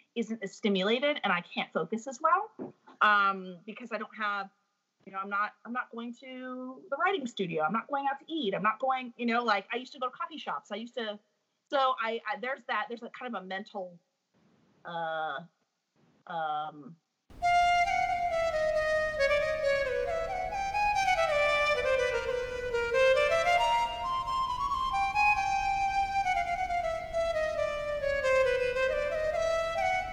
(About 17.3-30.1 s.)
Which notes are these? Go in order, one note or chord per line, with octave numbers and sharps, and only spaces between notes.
F5
G5
F#5
F#5
F5
E5
D#5
D#5
C#5
D5
D#5
C#5
C5
B4
F5
E5
G5
F#5
G#5
G5
G#5
G5
F#5
E5
D#5
D5
B4
C5
B4
A#4
C5
B4
A#4
C5
D5
E5
F5
A#5
C6
C6
B5
C#6
C#6
C6
G5
G#5
G5
F#5
F5
F5
F#5
F5
E5
E5
D#5
D5
C#5
C5
B4
B4
C5
D#5
D5
E5
D#5
F5
E5
G5
F#5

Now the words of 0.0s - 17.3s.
isn't as stimulated and I can't focus as well. Um, because I don't have, you know, I'm not I'm not going to the writing studio. I'm not going out to eat. I'm not going, you know, like I used to go to coffee shops. I used to so I, I there's that, there's a kind of a mental uh um